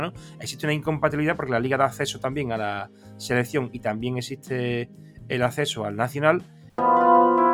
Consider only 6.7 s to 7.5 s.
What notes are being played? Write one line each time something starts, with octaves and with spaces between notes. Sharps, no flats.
B2 F3 B3
F4 B4
F3
E4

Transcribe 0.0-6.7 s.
¿no? Existe una incompatibilidad porque la liga da acceso también a la selección y también existe el acceso al nacional.